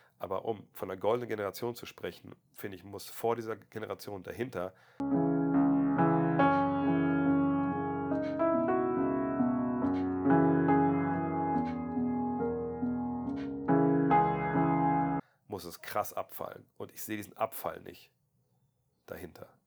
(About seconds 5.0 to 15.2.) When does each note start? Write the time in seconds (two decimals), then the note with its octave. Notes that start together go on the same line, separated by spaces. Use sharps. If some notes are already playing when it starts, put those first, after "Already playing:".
Already playing: C#2 C#4
5.11 C#3 E3
5.54 C#2
5.96 C#3 E3
6.39 F#2 C#4
6.82 C#3
6.87 E3
7.26 F#2
7.67 C#3 E3
8.10 C#2 D#4
8.39 E4
8.54 B2
8.68 F#4
8.96 C#2
9.39 B2
9.82 F#2
10.25 C#3 E3
10.68 F#2 G#4
11.11 C#3 E3
11.54 E2
11.96 B2
12.39 E2 A#4
12.82 B2
13.25 C#2
13.68 C#3 E3
14.10 C#2 G#4
14.54 C#3 E3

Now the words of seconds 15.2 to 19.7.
muss es krass abfallen. Und ich sehe diesen Abfall nicht dahinter.